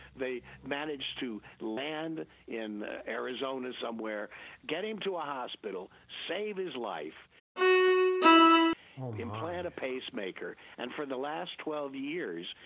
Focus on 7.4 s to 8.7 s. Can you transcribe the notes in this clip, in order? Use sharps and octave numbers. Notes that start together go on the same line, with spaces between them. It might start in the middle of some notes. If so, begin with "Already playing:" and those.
F#4
E4